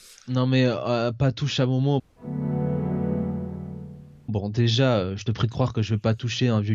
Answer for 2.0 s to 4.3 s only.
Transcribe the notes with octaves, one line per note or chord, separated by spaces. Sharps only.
F2 D3 F#3 G#3 A3 B3